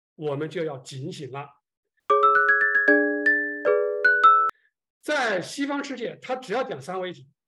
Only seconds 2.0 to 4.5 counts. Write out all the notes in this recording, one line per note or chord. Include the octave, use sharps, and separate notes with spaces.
G#4 C#5 D6
E6
F#6
G#6
A6
G#6
D4 G#4 D5 G#6
A6
G#4 B4 D5
F#6
E6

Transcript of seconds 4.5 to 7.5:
在西方世界，它只要讲三位一体，